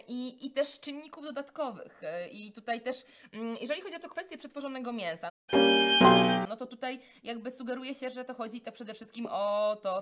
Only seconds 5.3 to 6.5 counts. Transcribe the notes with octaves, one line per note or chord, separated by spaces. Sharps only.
G3 A#3 C#4 G#5 G6
B1 F#3 G4 C6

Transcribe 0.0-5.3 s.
i, i też czynników dodatkowych. E, I tutaj też, um, jeżeli chodzi o to kwestię przetworzonego mięsa,